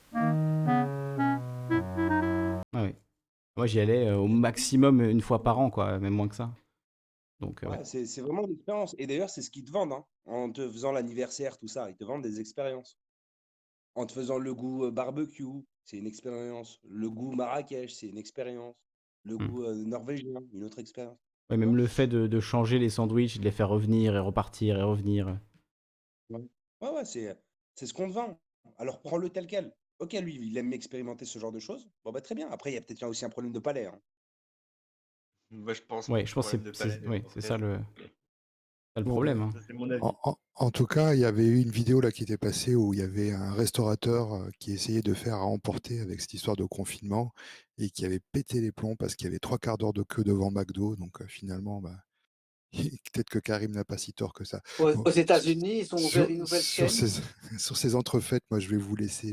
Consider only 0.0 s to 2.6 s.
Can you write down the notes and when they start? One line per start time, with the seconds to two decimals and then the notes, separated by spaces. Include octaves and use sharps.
0.14 D#3 A#3
0.66 C#3 B3
1.18 B2 C#4
1.70 F#2 E4
1.97 E4
2.09 D#4
2.22 E4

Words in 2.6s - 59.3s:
Ah oui. Moi, j'y allais euh, au maximum une fois par an, quoi, même moins que ça. Donc, euh, ouais. Ouais, c'est c'est vraiment une expérience. Et d'ailleurs, c'est ce qu'ils te vendent, hein, en te faisant l'anniversaire, tout ça. Ils te vendent des expériences. En te faisant le goût euh, barbecue, c'est une expérience. Le goût Marrakech, c'est une expérience. Le Hmm. goût euh, norvégien, une autre expérience. Ouais, même le fait de, de changer les sandwichs, de les faire revenir et repartir et revenir. Ouais, ouais, ouais, c'est c'est ce qu'on te vend. Alors prends-le tel quel. Ok, lui, il aime expérimenter ce genre de choses. Bon, bah très bien. Après, il y a peut-être aussi un problème de palais. hein. Moi, je pense. Ouais, que je pense c'est c'est- oui, au c'est ça le, le Bon, problème. hein. Ça, c'est mon avis. En, en- en tout cas, il y avait eu une vidéo là qui était passée où il y avait un restaurateur euh, qui essayait de faire à emporter avec cette histoire de confinement et qui avait pété les plombs parce qu'il y avait trois quarts d'heure de queue devant McDo. Donc euh, finalement, bah, peut-être que Karim n'a pas si tort que ça. Aux, Bon, aux États-Unis, ils ont sur, ouvert une nouvelle sur chaîne. ces, sur ces entrefaites, moi je vais vous laisser.